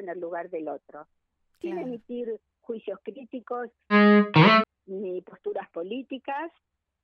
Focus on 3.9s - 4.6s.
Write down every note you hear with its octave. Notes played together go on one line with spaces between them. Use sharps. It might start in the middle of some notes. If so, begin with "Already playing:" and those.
Already playing: G#3
D#3
A3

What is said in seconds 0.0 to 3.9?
en el lugar del otro, sin emitir juicios críticos